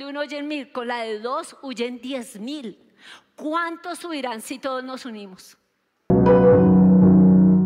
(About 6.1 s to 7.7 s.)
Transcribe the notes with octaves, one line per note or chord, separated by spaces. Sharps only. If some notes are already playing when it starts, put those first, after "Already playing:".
Already playing: C#2 B2 F#3
B4
F#2 D#3 F#3
F#2 D#3 F#3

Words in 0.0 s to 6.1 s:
de uno oyen mil, con la de dos huyen diez mil. ¿Cuántos subirán si todos nos unimos?